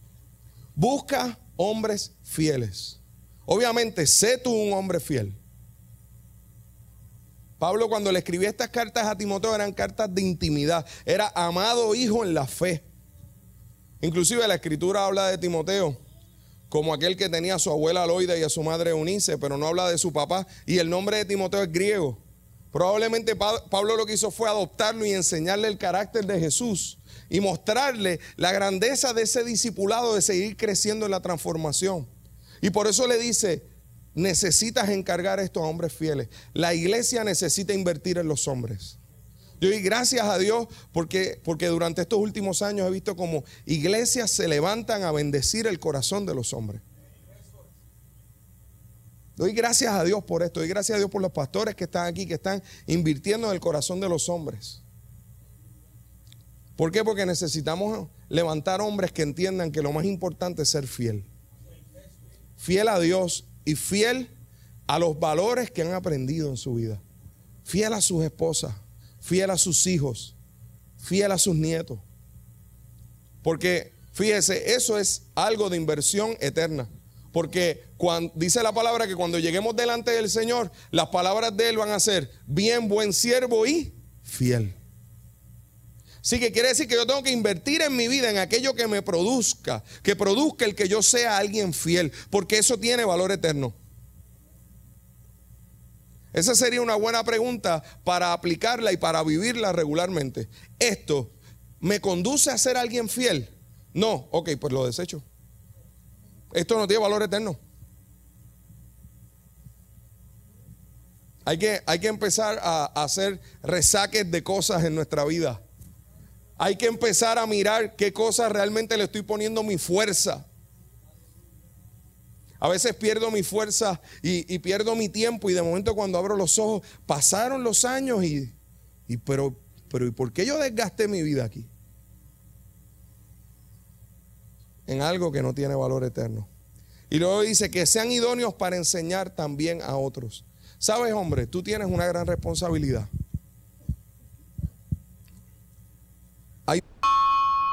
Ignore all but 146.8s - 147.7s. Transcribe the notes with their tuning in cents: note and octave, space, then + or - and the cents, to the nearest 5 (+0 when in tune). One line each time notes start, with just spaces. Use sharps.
C#6 -20 E6 +0